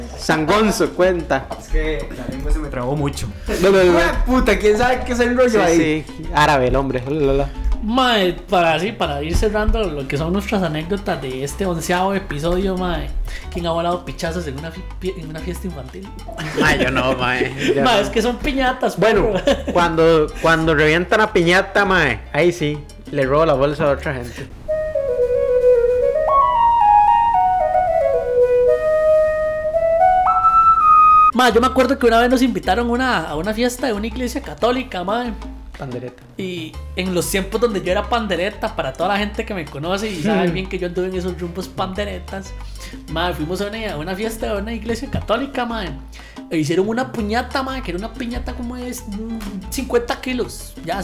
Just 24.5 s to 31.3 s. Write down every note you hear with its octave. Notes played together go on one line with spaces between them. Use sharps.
D#5
C#5
B4
B4
C#5
B4
B4
A#4
B4
C#5
D#5
C#6
B5
A#5
G#5
A#5
F#5
D#5
F#5
E5
C#5
B4
B4
D#5
E5
F#5
E6
E6
D#6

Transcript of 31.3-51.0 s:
Mae, yo me acuerdo que una vez nos invitaron a una, a una fiesta de una iglesia católica, mae. Pandereta. Y en los tiempos donde yo era pandereta, para toda la gente que me conoce y sabe bien que yo anduve en esos rumbos panderetas, madre, fuimos a una, a una fiesta de una iglesia católica, madre. E hicieron una puñata, madre, que era una piñata como es mm, 50 kilos, ya,